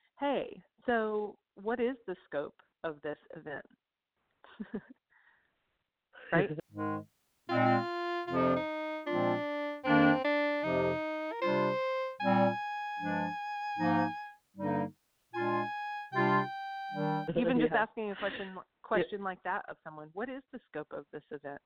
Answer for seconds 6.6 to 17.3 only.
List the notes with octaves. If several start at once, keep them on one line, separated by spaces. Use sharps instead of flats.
G#2 D#3 G#3
A#2 G#3 C4 F4
D#4
F4
F2 C3 F3 F4
D#4
D4
D#4
A#2 F3 G#3 C4 D4 F4
F2 D#3 A#3 C4 D4
D4
F2 C3 F3 D#4
A#4
C3 G3 D4 F4 C5
A#2 G3 C4 G#5
G2 F3 G#3 D4
G#2 F3 A#3 D#4
G2 D3 G3 A#3 D#4
A#2 G#3 D4 F4 G#5
C3 G3 D4 F4 G5
D#3 G3 D4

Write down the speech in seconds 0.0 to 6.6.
hey so what is the scope of this event right?